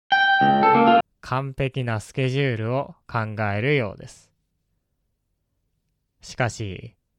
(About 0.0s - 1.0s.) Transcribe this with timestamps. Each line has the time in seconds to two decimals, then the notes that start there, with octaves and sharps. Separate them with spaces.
0.12 G5
0.41 C#2
0.63 A4
0.75 A#3
0.87 F4